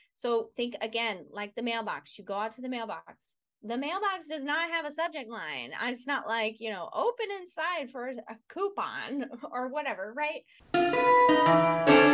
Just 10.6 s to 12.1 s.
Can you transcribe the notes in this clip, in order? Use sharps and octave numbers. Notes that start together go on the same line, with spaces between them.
F4
B4
D#4
E3
C#4 D4 A4 C5 C#5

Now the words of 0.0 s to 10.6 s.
So think again, like the mailbox, you go out to the mailbox. The mailbox does not have a subject line. It's not like, you know, open inside for a coupon or whatever, right?